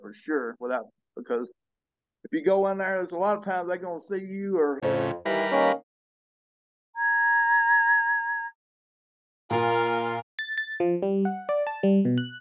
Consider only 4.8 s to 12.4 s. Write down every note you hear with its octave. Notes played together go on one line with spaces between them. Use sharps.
F2 A2 C#3
D#2 E3 G3 A#4 B4
D#3 A#3 C#4
A#5 G#6
A#2 F4 A#4
A6
A6
F3
G3
F#5
D5
A5
G3
B2
F#6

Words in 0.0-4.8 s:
for sure without because if you go in there, there's a lot of times they're gonna see you or